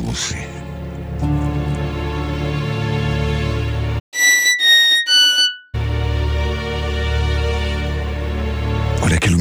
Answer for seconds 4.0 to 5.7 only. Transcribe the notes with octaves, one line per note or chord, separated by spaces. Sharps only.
B6
A#6
F#6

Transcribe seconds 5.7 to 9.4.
Aquilo